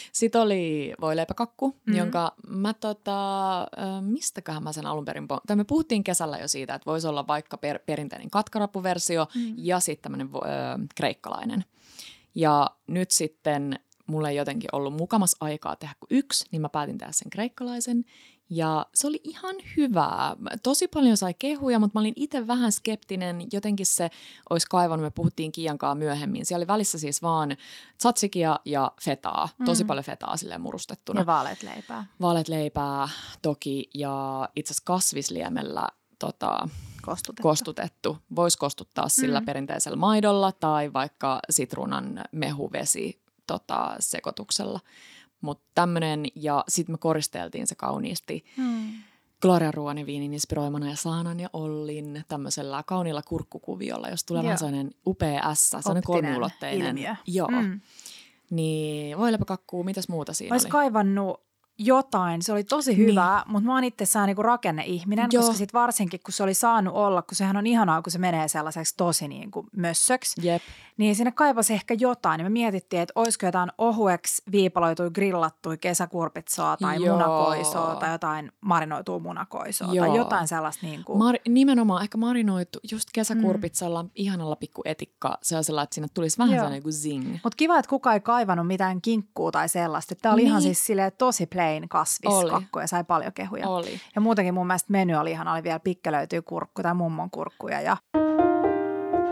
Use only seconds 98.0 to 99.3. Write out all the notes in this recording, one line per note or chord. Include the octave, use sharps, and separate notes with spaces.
D#4
F4
G4
F4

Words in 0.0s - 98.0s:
Sitten oli voileipäkakku, Mm. jonka mä tota, mistäköhän mä sen alun perin, po- tai me puhuttiin kesällä jo siitä, että voisi olla vaikka per, perinteinen katkarapuversio mm. ja sitten tämmöinen ö, kreikkalainen. Ja nyt sitten mulla ei jotenkin ollut mukamas aikaa tehdä kuin yksi, niin mä päätin tehdä sen kreikkalaisen. Ja se oli ihan hyvää. Tosi paljon sai kehuja, mutta mä olin itse vähän skeptinen. Jotenkin se olisi kaivannut, me puhuttiin Kiankaa myöhemmin. Siellä oli välissä siis vaan tzatsikia ja fetaa. Tosi Mm. paljon fetaa silleen murustettuna. Ja vaaleat leipää. Vaaleat leipää toki ja itse asiassa kasvisliemellä tota, Kostutettu. kostutettu. Voisi kostuttaa sillä mm. perinteisellä maidolla tai vaikka sitruunan mehuvesi tota, sekoituksella. Mutta tämmöinen, ja sitten me koristeltiin se kauniisti Mm. Gloria Ruoniviinin inspiroimana ja Saanan ja Ollin tämmöisellä kauniilla kurkkukuviolla, jos tulee vähän sellainen upea S, sellainen kolmiulotteinen. ilmiö. Joo. Mm. Niin voileipäkakkuu, mitäs muuta siinä Olisi oli? kaivannut jotain, se oli tosi hyvää, niin. mutta mä oon itsessään niinku rakenneihminen, Joo. koska sit varsinkin kun se oli saanut olla, kun sehän on ihanaa, kun se menee sellaiseksi tosi niinku mössöksi, Jep. niin siinä kaipasi ehkä jotain. Niin me mietittiin, että olisiko jotain ohueksi viipaloitui grillattui kesäkurpitsoa tai Joo. munakoisoa tai jotain marinoitua munakoisoa Joo. tai jotain sellaista niin kuin, Mar- nimenomaan ehkä marinoitu just kesäkurpitsalla, mm. ihanalla pikku etikka, sellaisella, että sinne tulisi vähän Joo. sellainen kuin zing. Mutta kiva, että kukaan ei kaivannut mitään kinkkuu tai sellaista. Tämä oli niin. ihan siis silleen tosi plain kasviskakku ja sai paljon kehuja. Oli. Ja muutenkin mun mielestä meny oli ihan, oli vielä pikkelöityy kurkku tai mummon kurkkuja ja